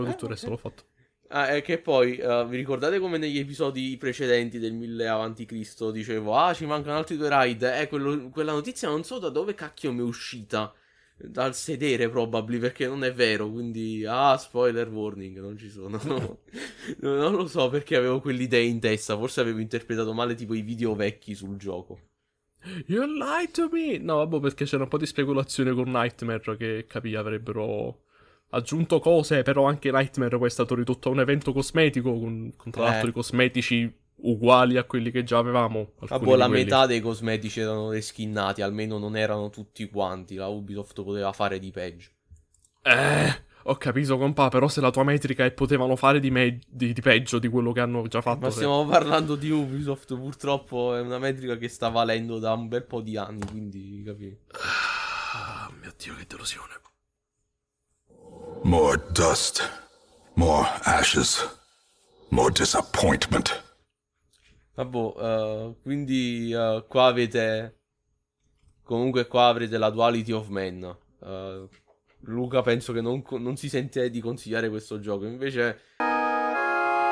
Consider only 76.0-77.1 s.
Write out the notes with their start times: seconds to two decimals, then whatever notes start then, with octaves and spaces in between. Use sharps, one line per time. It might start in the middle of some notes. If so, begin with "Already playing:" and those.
Already playing: B3 D#4 A#4 D#5 G#5
76.52 F4 G#4 C#5 F5 G#5